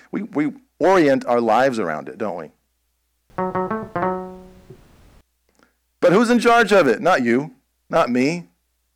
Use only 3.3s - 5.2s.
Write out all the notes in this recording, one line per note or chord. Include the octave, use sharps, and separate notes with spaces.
F#3
F#3
A3
F3
F#3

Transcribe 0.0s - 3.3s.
We, we orient our lives around it, don't we?